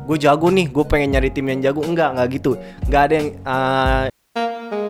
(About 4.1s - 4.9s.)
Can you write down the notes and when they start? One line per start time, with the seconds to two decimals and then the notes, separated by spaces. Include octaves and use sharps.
4.36 A#3
4.72 G#3